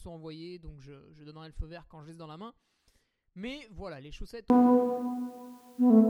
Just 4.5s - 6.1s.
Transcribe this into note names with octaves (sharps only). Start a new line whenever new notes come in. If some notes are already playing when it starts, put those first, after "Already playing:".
Already playing: B3
B3
A3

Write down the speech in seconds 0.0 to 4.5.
sont envoyées, donc je, je donnerai le feu vert quand je les ai dans la main. Mais voilà, les chaussettes